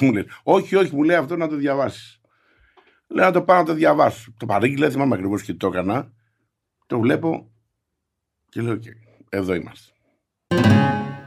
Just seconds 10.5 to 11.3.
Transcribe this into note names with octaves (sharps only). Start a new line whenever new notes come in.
F3
B2
A2
C#3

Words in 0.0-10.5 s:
Μου λέει, Όχι, όχι, μου λέει αυτό να το διαβάσεις. Λέω να το πάω να το διαβάσω. Το παρήγγειλα, δεν θυμάμαι ακριβώς και το έκανα. Το βλέπω και λέω: «OK, Εδώ είμαστε.